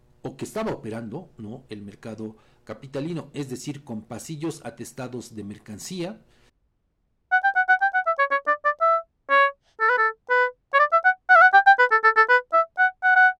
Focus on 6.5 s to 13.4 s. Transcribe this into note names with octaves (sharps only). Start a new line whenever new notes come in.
F#5
G5
F#5
F#5
G5
F#5
E5
C#5
C#5
D5
D5
E5
C#5
A4
B4
A4
B4
C#5
D5
E5
F#5
F#5
E5
F#5
G5
G5
B4
A4
A4
A4
B4
E5
F#5
F#5
F#5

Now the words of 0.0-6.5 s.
o que estaba operando ¿no? el mercado capitalino, es decir, con pasillos atestados de mercancía,